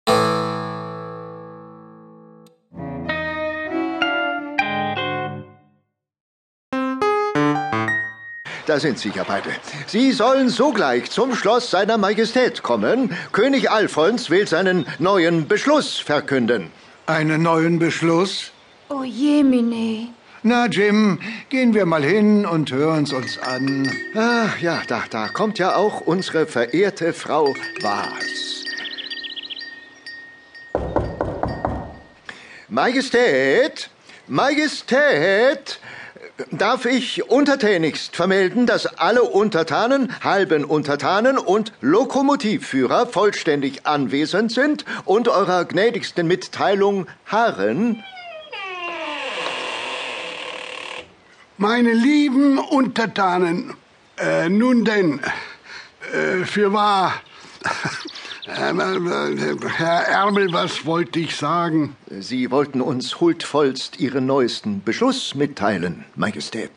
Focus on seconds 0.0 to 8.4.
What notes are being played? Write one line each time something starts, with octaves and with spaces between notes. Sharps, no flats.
A2 E3
E2 C#3
D#4 D#5
C#4 E4 F#4
D4 F5
G#2 D3 G#3 G5
F#4 C5
C4
G#4
D3
G5
A2
A#6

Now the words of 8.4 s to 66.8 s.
da sind Sie ja beide. Sie sollen sogleich zum Schloss seiner Majestät kommen. König Alfons will seinen neuen Beschluss verkünden. Einen neuen Beschluss? Oh je, Mine. Na, Jim, gehen wir mal hin und hören's uns an. Ah, ja, da, da kommt ja auch unsere verehrte Frau Was. Majestät, Majestät, darf ich untertänigst vermelden, dass alle Untertanen, halben Untertanen und Lokomotivführer vollständig anwesend sind und eurer gnädigsten Mitteilung harren? Meine lieben Untertanen, äh, nun denn, äh, für wahr, Herr Ärmel, was wollte ich sagen? Sie wollten uns huldvollst Ihren neuesten Beschluss mitteilen, Majestät.